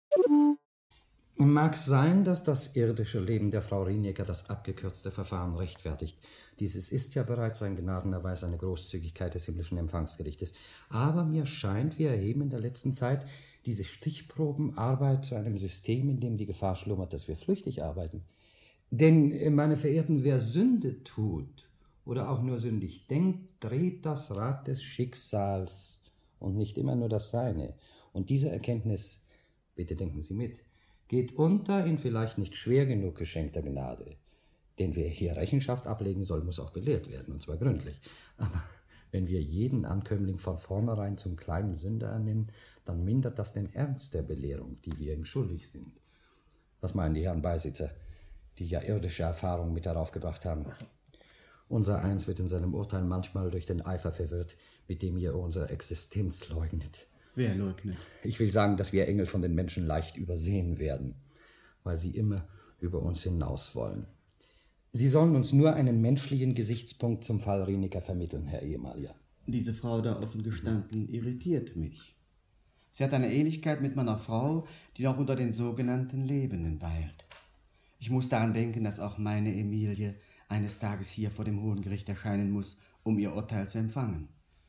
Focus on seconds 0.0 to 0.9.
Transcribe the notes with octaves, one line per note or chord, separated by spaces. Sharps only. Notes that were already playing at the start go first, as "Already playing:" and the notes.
D5
F#4
B4
D4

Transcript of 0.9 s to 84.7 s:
Mag sein, dass das irdische Leben der Frau Rienecker das abgekürzte Verfahren rechtfertigt. Dieses ist ja bereits ein Gnadenerweis, eine Großzügigkeit des himmlischen Empfangsgerichtes. Aber mir scheint, wir erheben in der letzten Zeit diese Stichprobenarbeit zu einem System, in dem die Gefahr schlummert, dass wir flüchtig arbeiten. Denn, meine Verehrten, wer Sünde tut oder auch nur sündig denkt, dreht das Rad des Schicksals und nicht immer nur das Seine. Und diese Erkenntnis, bitte denken Sie mit, geht unter in vielleicht nicht schwer genug geschenkter Gnade. Denn wer hier Rechenschaft ablegen soll, muss auch belehrt werden, und zwar gründlich. Aber wenn wir jeden Ankömmling von vornherein zum kleinen Sünder ernennen, dann mindert das den Ernst der Belehrung, die wir ihm schuldig sind. Was meinen die Herren Beisitzer, die ja irdische Erfahrung mit darauf gebracht haben? Unser Eins wird in seinem Urteil manchmal durch den Eifer verwirrt, mit dem ihr unsere Existenz leugnet. Wer leugnet? Ich will sagen, dass wir Engel von den Menschen leicht übersehen werden, weil sie immer über uns hinaus wollen. Sie sollen uns nur einen menschlichen Gesichtspunkt zum Fall Rienecker vermitteln, Herr Ehemaliger. Diese Frau da offen gestanden irritiert mich. Sie hat eine Ähnlichkeit mit meiner Frau, die noch unter den sogenannten Lebenden weilt. Ich muss daran denken, dass auch meine Emilie eines Tages hier vor dem Hohen Gericht erscheinen muss, um ihr Urteil zu empfangen.